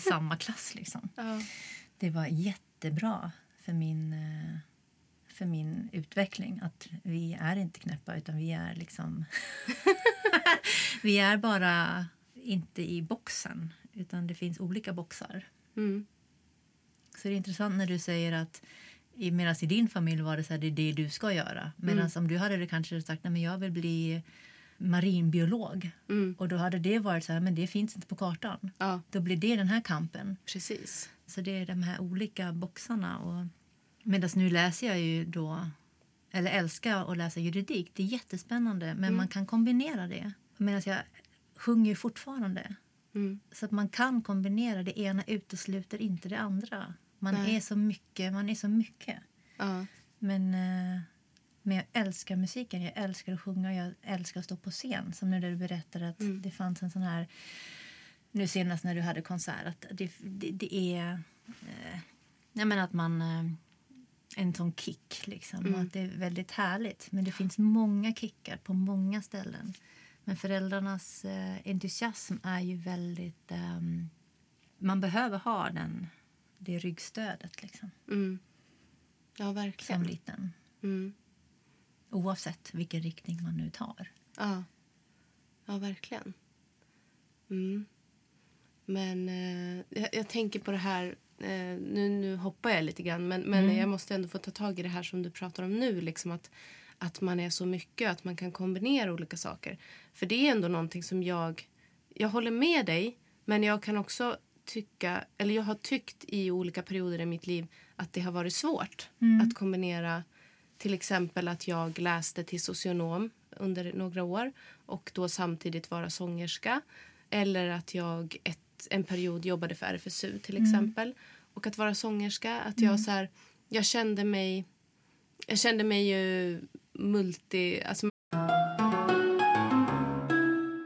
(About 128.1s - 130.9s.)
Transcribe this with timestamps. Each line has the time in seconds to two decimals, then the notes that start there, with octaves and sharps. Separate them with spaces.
128.32 E3
128.49 F5
128.79 A3
128.92 F#3
129.09 F#4
129.39 G#5
129.55 A2
129.71 C4
129.88 C#2
130.30 E4